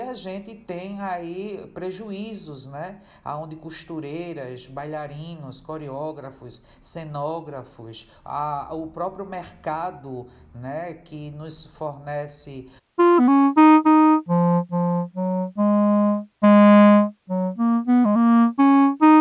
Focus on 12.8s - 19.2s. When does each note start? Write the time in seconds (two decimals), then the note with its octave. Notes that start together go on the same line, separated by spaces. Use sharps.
12.99 F4
13.19 B3
13.28 C#4
13.57 D#4
13.85 D#4
14.29 F3
14.72 F3
15.14 F#3
15.58 G#3
16.43 G#3
17.30 F#3
17.58 A#3
17.87 B3
18.05 G#3
18.16 A#3
18.59 C#4
19.02 D#4